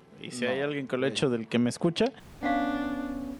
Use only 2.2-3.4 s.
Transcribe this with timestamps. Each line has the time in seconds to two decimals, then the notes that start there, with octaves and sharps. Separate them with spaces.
2.43 B3 C#4 D4 C#5 F5 F#5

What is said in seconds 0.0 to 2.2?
y si No, hay alguien que lo ha hecho del que me escucha,